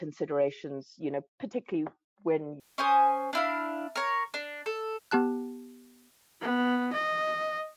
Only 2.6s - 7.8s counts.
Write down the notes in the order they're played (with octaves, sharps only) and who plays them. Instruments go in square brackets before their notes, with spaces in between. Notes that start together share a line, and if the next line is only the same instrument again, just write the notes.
[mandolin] C#4 C5 G#5 D#6
D4 E4 F5
A#4 C#5
D4
A4
[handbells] B3 G4 A5 F#6
[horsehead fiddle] B3
D#5